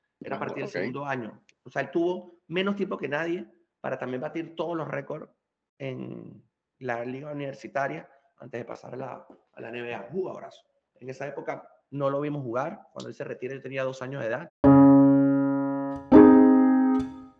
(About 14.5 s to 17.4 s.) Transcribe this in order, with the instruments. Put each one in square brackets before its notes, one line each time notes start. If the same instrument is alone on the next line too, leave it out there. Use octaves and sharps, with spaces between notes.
[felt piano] C#3
C4 D#4 G#4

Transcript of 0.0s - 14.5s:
Era a partir del segundo año. O sea, él tuvo menos tiempo que nadie para también batir todos los récords en la liga universitaria antes de pasar a la, a la NBA. Jugadorazo. En esa época no lo vimos jugar. Cuando él se retira, él tenía dos años de edad.